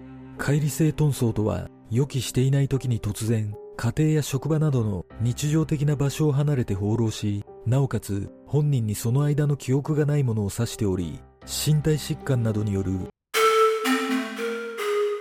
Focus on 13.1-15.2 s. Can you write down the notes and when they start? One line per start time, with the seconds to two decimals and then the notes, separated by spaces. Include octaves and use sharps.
13.35 A4
13.85 C4
14.10 A3
14.37 A#4
14.77 G#4